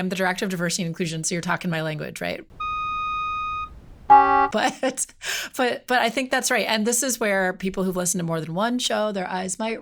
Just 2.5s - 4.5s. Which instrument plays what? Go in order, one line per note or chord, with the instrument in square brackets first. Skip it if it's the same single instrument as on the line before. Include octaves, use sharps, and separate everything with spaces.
[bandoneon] D#6
[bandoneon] C#4 G4 [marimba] G#5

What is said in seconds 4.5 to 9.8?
But but but I think that's right. And this is where people who've listened to more than one show, their eyes might